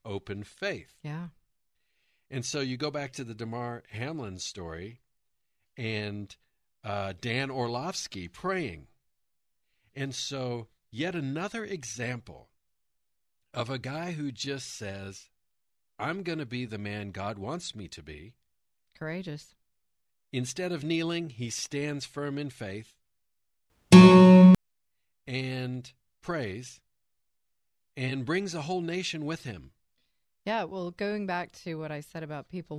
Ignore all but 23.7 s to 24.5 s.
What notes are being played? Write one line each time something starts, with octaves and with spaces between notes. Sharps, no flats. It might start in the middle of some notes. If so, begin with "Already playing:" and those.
F#3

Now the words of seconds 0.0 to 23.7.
open faith. Yeah. And so you go back to the Damar Hamlin story and uh, Dan Orlovsky praying. And so, yet another example of a guy who just says, I'm going to be the man God wants me to be. Courageous. Instead of kneeling, he stands firm in faith